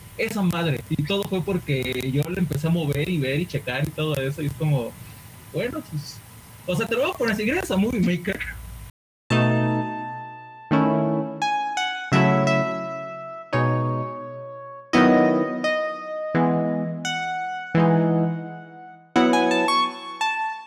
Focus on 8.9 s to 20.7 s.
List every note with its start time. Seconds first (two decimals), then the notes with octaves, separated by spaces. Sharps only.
9.30 B2 A3 D#4 A5
10.71 D#3 A3 C#4 E4
11.42 G#5
11.77 F#5
12.12 C#3 F#3 A3 E4 E5
12.47 E5
13.53 B2 G#3 D#4 C#5
14.93 D#3 F#3 B3 E4 D#5
15.64 D#5
16.34 E3 G#3 B3
17.05 F#5
17.75 E3 G#3 D#4
19.16 F#3 B3 E4 F#5
19.33 G#5
19.51 A5
19.68 C#6
20.21 A5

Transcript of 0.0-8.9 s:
esa madre. Y todo fue porque yo le empecé a mover y ver y checar y todo eso. Y es como, bueno, pues. O sea, te lo voy a poner así, gracias a Movie Maker.